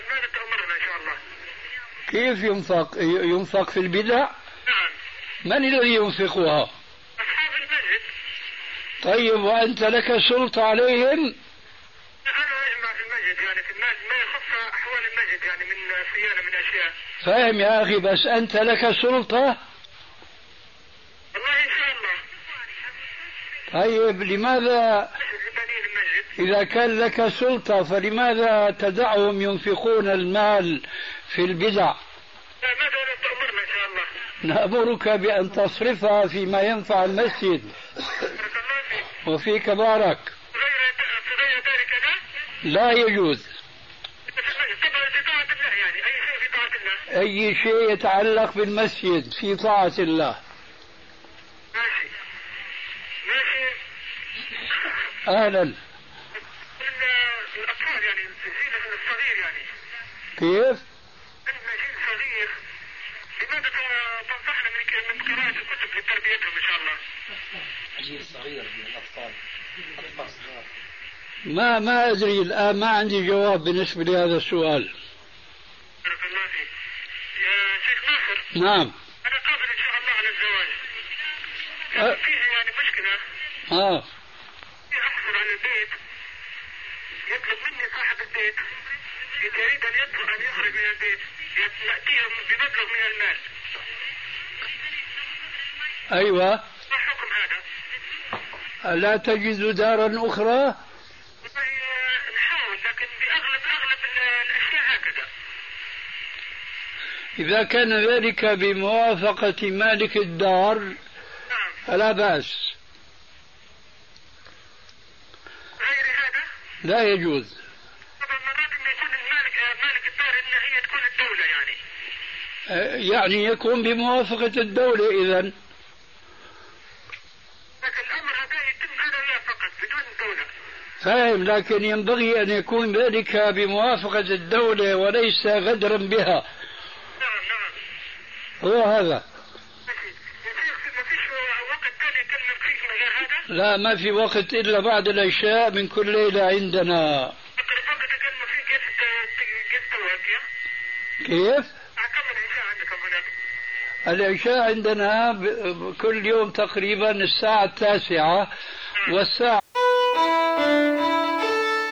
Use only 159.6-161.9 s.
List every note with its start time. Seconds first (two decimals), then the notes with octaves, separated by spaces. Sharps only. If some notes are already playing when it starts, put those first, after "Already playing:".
159.75 B4
160.15 E4
160.57 D4
160.97 E4
161.39 A4